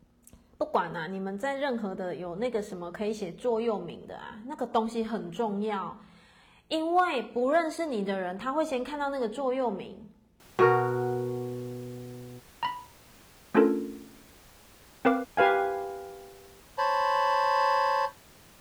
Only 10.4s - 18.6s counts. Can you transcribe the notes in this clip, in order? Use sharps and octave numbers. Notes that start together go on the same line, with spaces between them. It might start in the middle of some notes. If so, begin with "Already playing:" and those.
B2 F#4 A#4
A#5 B5
A3 C#4 D4 F4 A4 A#4
C4 A#4 B4 F5 D6
G4 B4 F5 G#5
C5 C#5 A5 B5